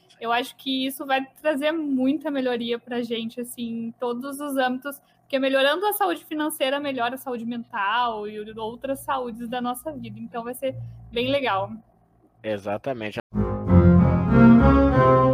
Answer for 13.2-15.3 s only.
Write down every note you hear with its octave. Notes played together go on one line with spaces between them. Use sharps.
G#1 G#2
G1 F2 C3 F3
F1 F2 C#3 G#3
C2 C3 A#3
C#2 C#3 C#4
C#2 C3 C4